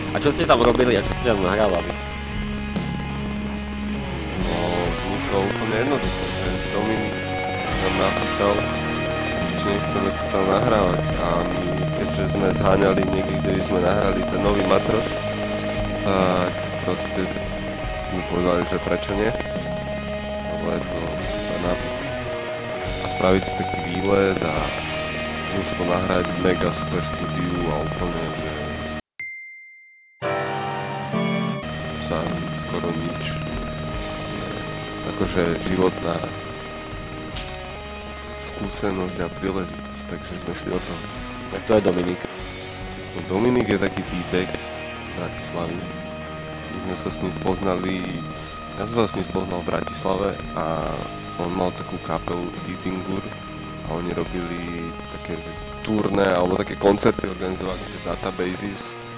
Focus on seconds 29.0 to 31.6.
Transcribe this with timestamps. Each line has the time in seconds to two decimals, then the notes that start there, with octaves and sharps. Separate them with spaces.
29.20 C7
30.22 C#2 G2 D3 G3 E4 G5 A#5
31.13 F3 A3 G4 D5 B5 C#6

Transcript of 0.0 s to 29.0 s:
A čo ste tam robili a čo ste tam nahrávali? No, vznikol úplne jednoduché, že Dominik nám napísal, že nechceme to tam nahrávať a my, keďže sme zháňali niekde, kde sme nahrali ten nový matroš, tak proste sme povedali, že prečo nie, lebo je to super nápad. A spraviť si taký výlet a plus to nahrať v mega super štúdiu a úplne, že